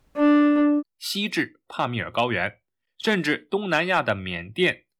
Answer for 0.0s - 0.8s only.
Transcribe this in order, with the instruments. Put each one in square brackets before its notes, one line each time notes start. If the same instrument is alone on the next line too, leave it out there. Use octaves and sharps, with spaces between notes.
[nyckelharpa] D4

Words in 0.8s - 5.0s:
西至帕米尔高原，甚至东南亚的缅甸、